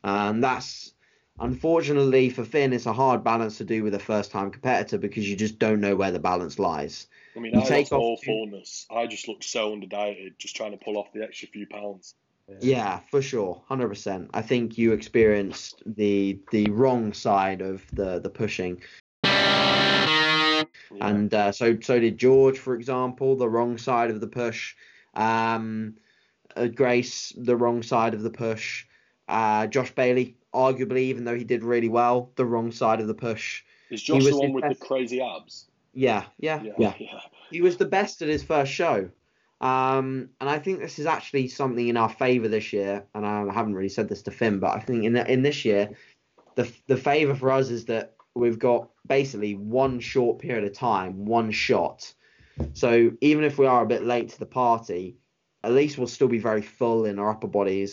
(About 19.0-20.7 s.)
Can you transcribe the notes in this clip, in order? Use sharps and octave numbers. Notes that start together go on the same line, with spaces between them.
C#2 G3
D#3